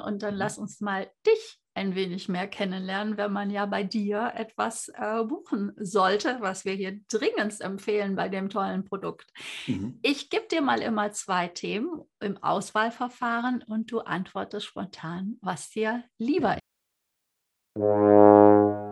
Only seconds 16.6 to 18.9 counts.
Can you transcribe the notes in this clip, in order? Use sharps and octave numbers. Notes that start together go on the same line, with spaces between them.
G#2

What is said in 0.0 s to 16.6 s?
und dann lass uns mal dich ein wenig mehr kennenlernen, wenn man ja bei dir etwas äh, buchen sollte, was wir hier dringend empfehlen bei dem tollen Produkt. Mhm. Ich gebe dir mal immer zwei Themen im Auswahlverfahren und du antwortest spontan, was dir lieber